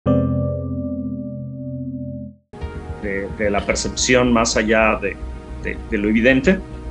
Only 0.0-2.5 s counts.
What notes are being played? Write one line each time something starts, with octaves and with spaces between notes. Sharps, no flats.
F2 C3 G#3 B3 C4 D5